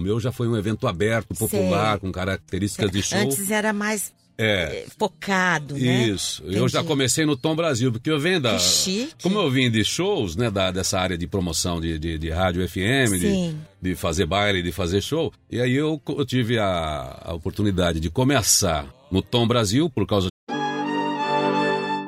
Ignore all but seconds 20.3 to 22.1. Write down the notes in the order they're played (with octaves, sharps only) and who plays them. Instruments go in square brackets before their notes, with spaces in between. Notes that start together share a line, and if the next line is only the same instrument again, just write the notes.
[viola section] D3 G3 B3 D4 G#5
A#5
D3 G3 B3 D4 A5
A5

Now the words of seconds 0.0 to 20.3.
O meu já foi um evento aberto, popular, Sei. com características de show. Antes era mais É. eh, focado, né? Isso. Eu já Entendi. comecei no Tom Brasil, porque eu venho da. Que chique. Como eu vim de shows, né, da, dessa área de promoção de, de, de rádio FM, de, de fazer baile, de fazer show. E aí eu, eu tive a, a oportunidade de começar no Tom Brasil, por causa